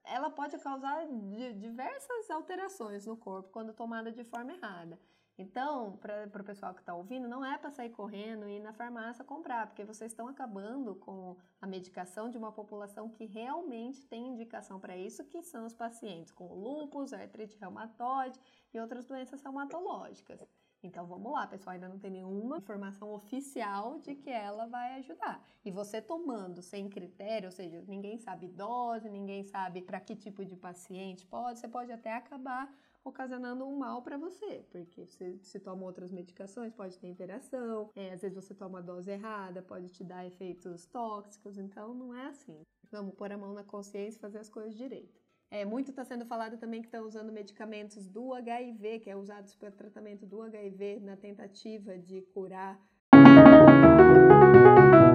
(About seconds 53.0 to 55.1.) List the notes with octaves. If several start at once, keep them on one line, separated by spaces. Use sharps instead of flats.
C#3 E3 C#4
C#4
D#2 D#4
C#4
D#4
C#3 E3
C#4
D#2 E4
F#4
C#3 E3
F#4
C#2 G#4
F#4
B2 F#4
G#4
C#2 F#4
E4
B2